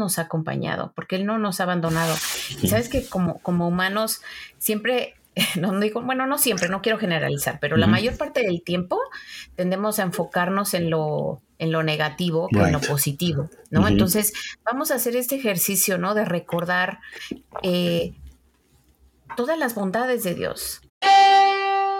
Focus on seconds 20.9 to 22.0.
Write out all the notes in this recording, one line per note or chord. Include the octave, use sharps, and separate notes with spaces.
G4